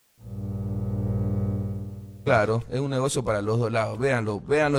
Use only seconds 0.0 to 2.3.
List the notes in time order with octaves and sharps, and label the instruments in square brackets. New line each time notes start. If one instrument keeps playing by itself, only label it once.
[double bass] A#1 G2